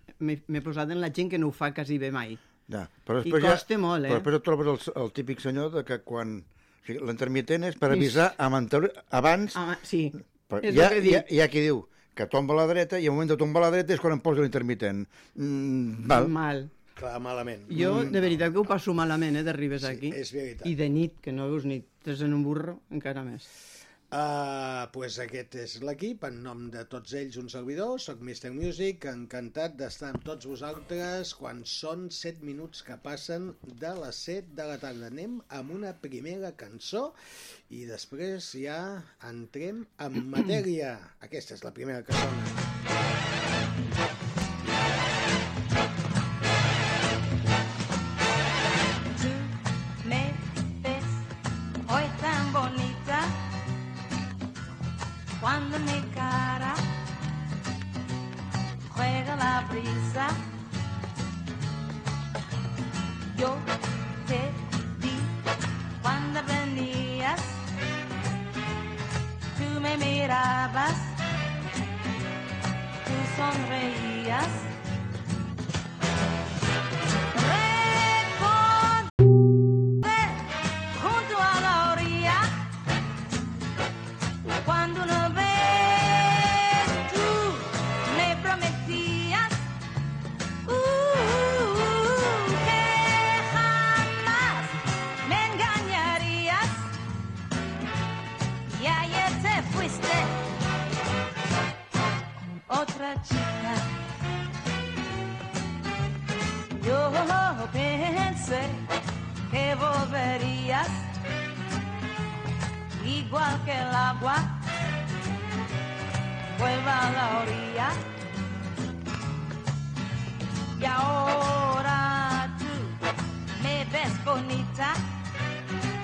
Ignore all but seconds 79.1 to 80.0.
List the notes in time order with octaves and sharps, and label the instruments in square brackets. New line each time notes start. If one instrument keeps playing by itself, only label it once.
[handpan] B2 G4